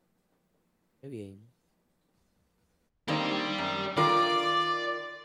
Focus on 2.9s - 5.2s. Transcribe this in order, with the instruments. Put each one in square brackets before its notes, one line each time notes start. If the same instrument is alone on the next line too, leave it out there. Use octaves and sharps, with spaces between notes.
[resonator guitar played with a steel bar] D#3 A#3 C4 [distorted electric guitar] G4 D5
[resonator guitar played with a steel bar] F#2
[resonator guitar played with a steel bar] D#3 F4 A#4 [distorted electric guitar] D5 [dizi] D6